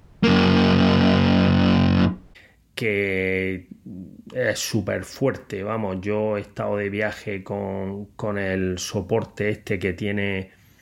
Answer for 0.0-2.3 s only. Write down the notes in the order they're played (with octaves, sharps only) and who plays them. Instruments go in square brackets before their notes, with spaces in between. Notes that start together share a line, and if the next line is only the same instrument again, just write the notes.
[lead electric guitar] F#2 A#3